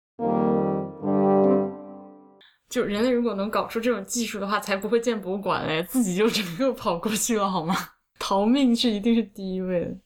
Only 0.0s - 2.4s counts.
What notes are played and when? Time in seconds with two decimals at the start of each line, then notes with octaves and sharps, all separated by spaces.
0.19 F2 D#3 G3 A#3
1.01 G2 D3 G3
1.41 C4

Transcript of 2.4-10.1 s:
就人类如果能搞出这种技术的话，才不会建博物馆嘞，自己就整个跑过去了，好吗？逃命是一定是第一位的。